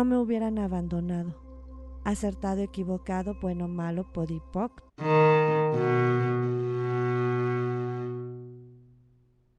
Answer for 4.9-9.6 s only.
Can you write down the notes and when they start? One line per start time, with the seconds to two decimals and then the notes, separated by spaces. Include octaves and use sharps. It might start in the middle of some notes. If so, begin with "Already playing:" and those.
5.01 D#3
5.74 B2
6.47 B2